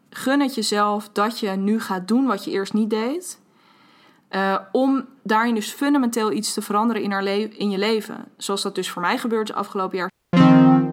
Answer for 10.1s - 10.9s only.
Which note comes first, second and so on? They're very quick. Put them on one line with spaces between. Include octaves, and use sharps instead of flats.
F3 C4 D#3